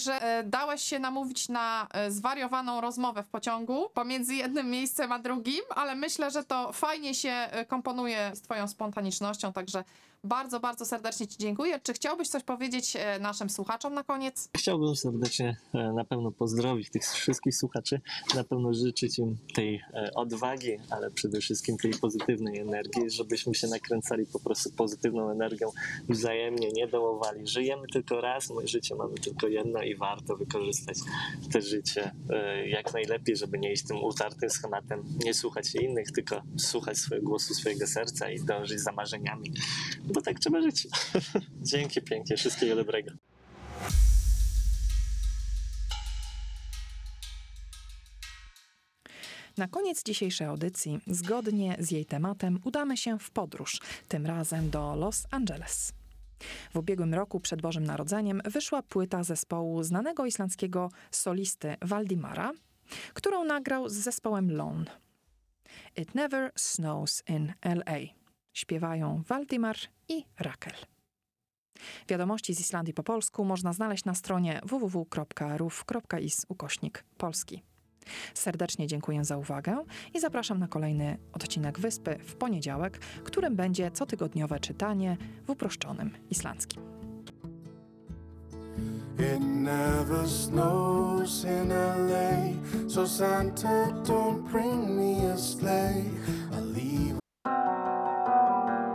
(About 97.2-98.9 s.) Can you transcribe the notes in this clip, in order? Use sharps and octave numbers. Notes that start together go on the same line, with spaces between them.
B2 C4
F#3
B2
F#3
A#2 B3
G3
A#2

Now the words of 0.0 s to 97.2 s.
że e, dałeś się namówić na e, zwariowaną rozmowę w pociągu. Pomiędzy jednym miejscem a drugim, ale myślę, że to fajnie się e, komponuje z Twoją spontanicznością, także bardzo, bardzo serdecznie Ci dziękuję. Czy chciałbyś coś powiedzieć e, naszym słuchaczom na koniec? Chciałbym serdecznie e, na pewno pozdrowić tych wszystkich słuchaczy, na pewno życzyć im tej e, odwagi, ale przede wszystkim tej pozytywnej energii, żebyśmy się nakręcali po prostu pozytywną energią wzajemnie, nie dołowali. Żyjemy tylko raz, moje życie mamy tylko jedno i warto wykorzystać to życie jak najlepiej, żeby nie iść tym utartym schematem, nie słuchać innych, tylko słuchać swojego głosu, swojego serca i dążyć za marzeniami, bo tak trzeba żyć. Dzięki pięknie, wszystkiego dobrego. Na koniec dzisiejszej audycji, zgodnie z jej tematem, udamy się w podróż, tym razem do Los Angeles. W ubiegłym roku przed Bożym Narodzeniem wyszła płyta zespołu znanego islandzkiego solisty Waldimara, którą nagrał z zespołem Lone. It Never Snows in LA. Śpiewają Waldimar i Rakel. Wiadomości z Islandii po polsku można znaleźć na stronie www.ruf.is ukośnik polski. Serdecznie dziękuję za uwagę i zapraszam na kolejny odcinek Wyspy w poniedziałek, którym będzie cotygodniowe czytanie w uproszczonym islandzkim. It never snows in LA, so Santa don't bring me a sleigh. I leave